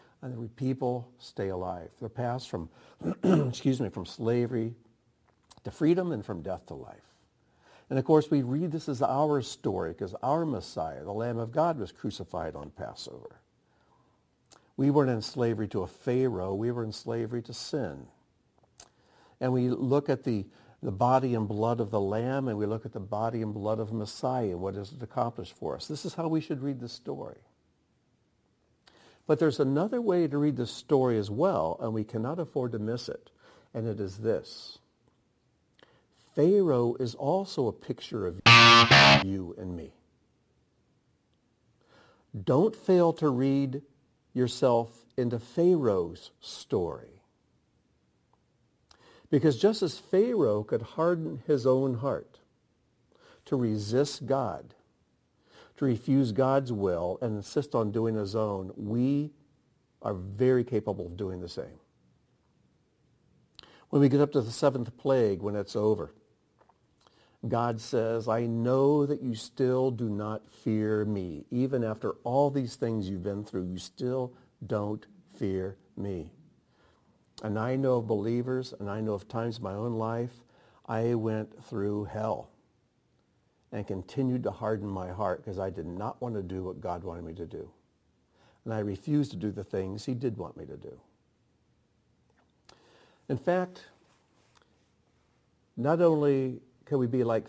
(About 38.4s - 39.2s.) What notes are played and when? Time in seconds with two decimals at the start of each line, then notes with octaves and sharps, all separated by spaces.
38.47 A#2
38.91 C#2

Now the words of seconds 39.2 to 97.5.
you and me. Don't fail to read yourself into Pharaoh's story. Because just as Pharaoh could harden his own heart to resist God, to refuse God's will and insist on doing his own, we are very capable of doing the same. When we get up to the seventh plague, when it's over, God says, I know that you still do not fear me. Even after all these things you've been through, you still don't fear me. And I know of believers, and I know of times in my own life, I went through hell and continued to harden my heart because I did not want to do what God wanted me to do. And I refused to do the things he did want me to do. In fact, not only can we be like